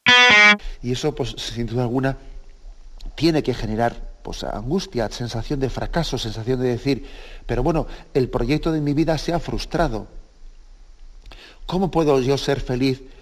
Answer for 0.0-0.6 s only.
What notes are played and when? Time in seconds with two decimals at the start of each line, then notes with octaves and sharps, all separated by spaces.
0.08 B3
0.30 G#3